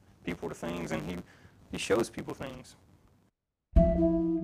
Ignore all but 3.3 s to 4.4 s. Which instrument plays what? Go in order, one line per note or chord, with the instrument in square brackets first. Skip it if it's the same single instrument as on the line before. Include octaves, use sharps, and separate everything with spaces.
[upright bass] F3 [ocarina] E5
[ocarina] E4